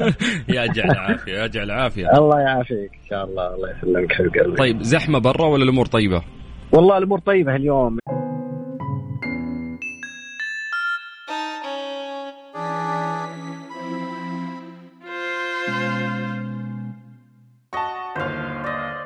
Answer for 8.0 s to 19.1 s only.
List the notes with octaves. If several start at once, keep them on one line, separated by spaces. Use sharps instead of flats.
C3 D#3 B3 C5 G#5
C4
G2 A#2 C#3 B5
E2 C#4 C7
E7
G#6
A6
F6
D#4 A5
C#4
E3 C#4 D4 G#4 D5 B6
F3 C4 E4 B5
F4 C5
B2 G#3 C#4
F#4 D#5 A5 C#6
G1 D#2 C5 F5
D5 D#5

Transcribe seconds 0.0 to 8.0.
يا جعل عافيه يا جعل عافيه الله يعافيك إن شاء الله الله يسلمك حبيب قلبي طيب زحمة برا ولا الأمور طيبة؟ والله الأمور طيبة اليوم.